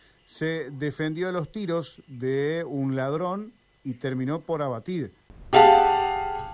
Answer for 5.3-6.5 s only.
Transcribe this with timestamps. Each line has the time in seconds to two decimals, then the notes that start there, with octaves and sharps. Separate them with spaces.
5.53 G4 G#4 F5 F#5 A5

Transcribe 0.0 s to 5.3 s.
se defendió a los tiros de un ladrón y terminó por abatir